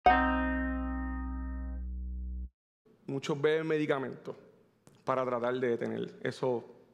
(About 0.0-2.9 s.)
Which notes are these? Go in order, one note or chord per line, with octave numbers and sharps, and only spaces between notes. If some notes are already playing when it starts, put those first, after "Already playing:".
B1 C4 D#4 F#5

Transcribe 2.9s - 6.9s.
muchos beben medicamentos para tratar de detener eso,